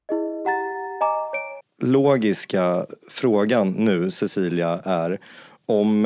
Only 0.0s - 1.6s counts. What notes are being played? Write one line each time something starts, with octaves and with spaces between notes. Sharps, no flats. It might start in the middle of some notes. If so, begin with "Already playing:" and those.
E4 G#4 D#5
G4 F#5 A#5 A6
D#5 G#5 A#5 D6
C#5 D7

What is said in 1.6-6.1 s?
logiska frågan nu, Cecilia, är om